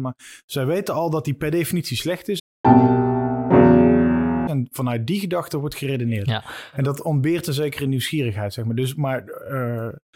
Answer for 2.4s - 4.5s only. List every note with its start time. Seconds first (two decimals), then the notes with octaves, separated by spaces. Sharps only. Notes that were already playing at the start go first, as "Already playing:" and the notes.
2.64 C2 B2 G3 G5 A5
3.50 E2 C#3 F#3